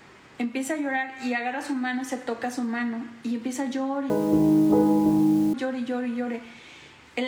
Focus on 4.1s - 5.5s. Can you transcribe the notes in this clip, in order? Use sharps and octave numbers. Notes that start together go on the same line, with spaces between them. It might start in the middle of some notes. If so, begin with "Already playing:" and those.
Already playing: D#3 G#3 D#4 G#4 B4
D#3
G#3 D#4 G#4 B4
D#3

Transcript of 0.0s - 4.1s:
empieza a llorar y agarra su mano, se toca su mano y empieza a llorar